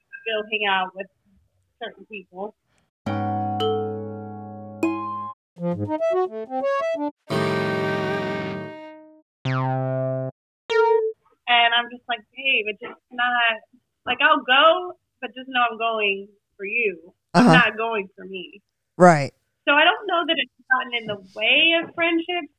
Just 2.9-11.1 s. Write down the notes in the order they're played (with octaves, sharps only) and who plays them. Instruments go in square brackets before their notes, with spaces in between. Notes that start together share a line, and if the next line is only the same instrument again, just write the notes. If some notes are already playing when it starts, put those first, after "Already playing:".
[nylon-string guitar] G#2 B3 G5 [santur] C#4 F#5
[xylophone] A4 G7
[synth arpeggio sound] E4 [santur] G#5 C6 [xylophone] D#7
[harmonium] F3
G#2
D#4
E5
F#4
A3
C4
C#5
E5
D4
[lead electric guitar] F2 G3 [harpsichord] A2 D#3 [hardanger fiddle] D#4 [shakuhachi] G4
[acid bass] C3
[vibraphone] A4 [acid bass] A#4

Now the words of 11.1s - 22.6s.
and I'm just like, babe, it's just not like I'll go, but just know I'm going for you. I'm Uh-huh. not going for me. Right. So I don't know that it's gotten in the way of friendships.